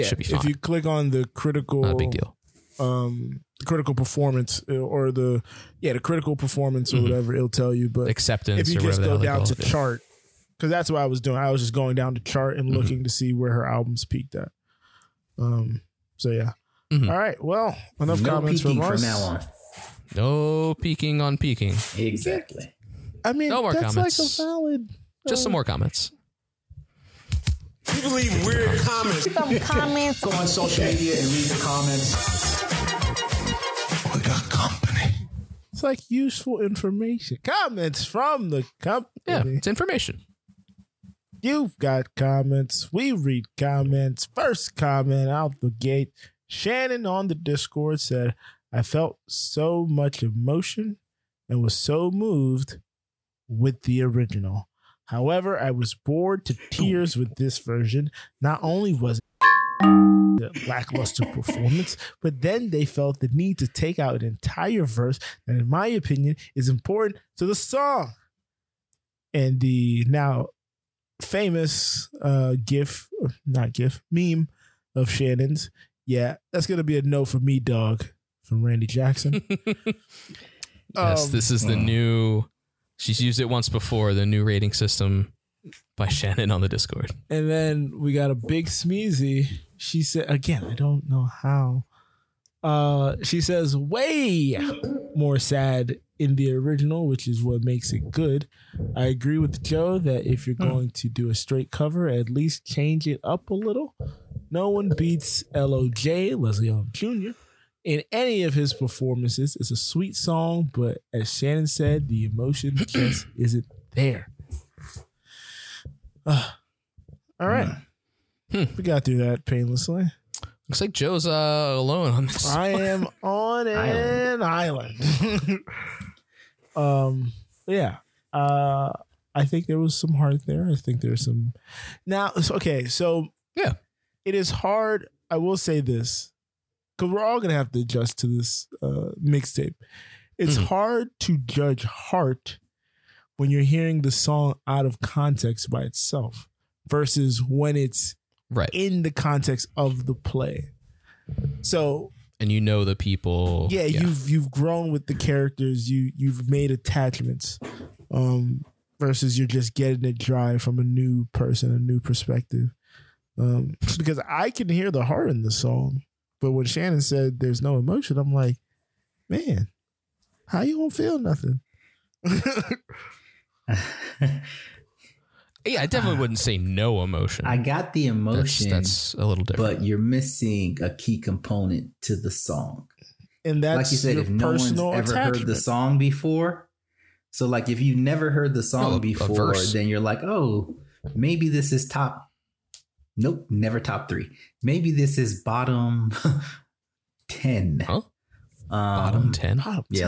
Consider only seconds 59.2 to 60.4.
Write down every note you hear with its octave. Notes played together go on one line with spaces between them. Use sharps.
C6 C#6 G#6 A6
G3 D#4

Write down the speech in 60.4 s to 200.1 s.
it a lackluster performance, but then they felt the need to take out an entire verse that, in my opinion, is important to the song. And the now famous uh gif not gif meme of shannon's yeah that's gonna be a no for me dog from randy jackson Yes, Um, this is the new. She's used it once before. The new rating system by Shannon on the Discord. and then we got a big smeezy she said again i don't know how uh she says way more sad in the original, which is what makes it good. I agree with Joe that if you're going to do a straight cover, at least change it up a little. No one beats LOJ, Leslie Odom Jr., in any of his performances. It's a sweet song, but as Shannon said, the emotion just isn't there. Ah. all right. We got through that painlessly. Looks like Joe's uh, alone on this. I am on an island. um, yeah. Uh, I think there was some heart there. I think there's some. Now, okay, so yeah, it is hard. I will say this because we're all gonna have to adjust to this uh, mixtape. It's hard to judge heart when you're hearing the song out of context by itself versus when it's right in the context of the play. So and you know the people. yeah, you've you've grown with the characters. You you've made attachments, um, versus you're just getting it dry from a new person, a new perspective. Um, because I can hear the heart in the song, but when Shannon said there's no emotion, I'm like, man, how you gonna feel nothing? Yeah, I definitely wouldn't say no emotion. I got the emotion. That's, that's a little different. but you're missing a key component to the song. And that's like you said, your if no one's personal ever heard the song before, so like if you've never heard the song a before, then you're like, oh, maybe this is top. Nope, never top three. Maybe this is bottom ten. Huh? Um, Bottom 10? Yeah,